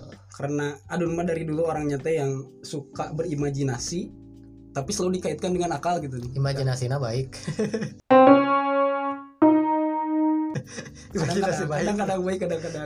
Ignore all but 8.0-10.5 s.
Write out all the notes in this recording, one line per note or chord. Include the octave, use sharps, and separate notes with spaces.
C4
C#4
D#4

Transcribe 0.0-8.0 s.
Karena adun mah dari dulu orangnya teh yang suka berimajinasi tapi selalu dikaitkan dengan akal gitu. Imajinasinya baik.